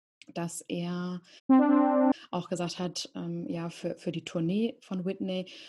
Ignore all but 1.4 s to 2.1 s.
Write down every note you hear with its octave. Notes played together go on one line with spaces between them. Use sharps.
C4
D4
C4